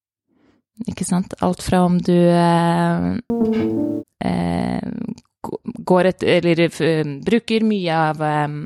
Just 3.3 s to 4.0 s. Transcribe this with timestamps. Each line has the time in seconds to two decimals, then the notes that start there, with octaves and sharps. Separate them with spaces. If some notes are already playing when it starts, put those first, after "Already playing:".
Already playing: A#3
3.40 A3
3.59 A2
3.76 D4